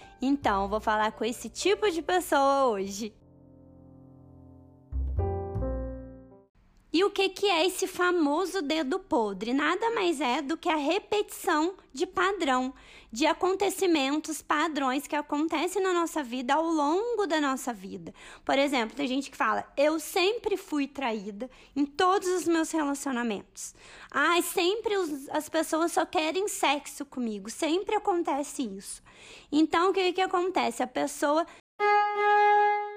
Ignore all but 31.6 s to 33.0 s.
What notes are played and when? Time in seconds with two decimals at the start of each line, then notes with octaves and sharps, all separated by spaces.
31.80 G#4
32.16 G#4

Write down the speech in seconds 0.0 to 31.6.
Então, vou falar com esse tipo de pessoa hoje. E o que, que é esse famoso dedo podre? Nada mais é do que a repetição de padrão, de acontecimentos, padrões que acontecem na nossa vida ao longo da nossa vida. Por exemplo, tem gente que fala: Eu sempre fui traída em todos os meus relacionamentos. Ai, sempre os, as pessoas só querem sexo comigo, sempre acontece isso. Então, o que, que acontece? A pessoa